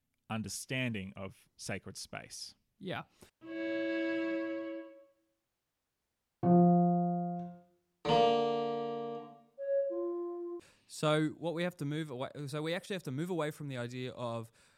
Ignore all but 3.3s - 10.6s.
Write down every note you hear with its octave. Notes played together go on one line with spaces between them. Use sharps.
E4 C#5
F3
D3 A#3
C#5
F4